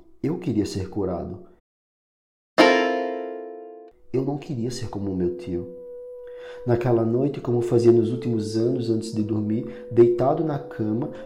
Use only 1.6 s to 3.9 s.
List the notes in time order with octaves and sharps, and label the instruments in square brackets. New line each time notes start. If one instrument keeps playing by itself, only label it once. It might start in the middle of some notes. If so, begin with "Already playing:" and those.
[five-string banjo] C4 E4 F4 A4 A#4